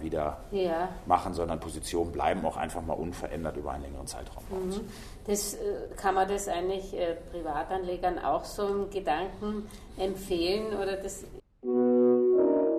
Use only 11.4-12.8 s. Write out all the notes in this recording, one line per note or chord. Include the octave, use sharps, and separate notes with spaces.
B3 F#4
C#4 D4 E4 A#4 D5 D#5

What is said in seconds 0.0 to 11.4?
wieder ja. machen, sondern Positionen bleiben auch einfach mal unverändert über einen längeren Zeitraum. Mhm. Das, äh, kann man das eigentlich äh, Privatanlegern auch so im Gedanken empfehlen oder das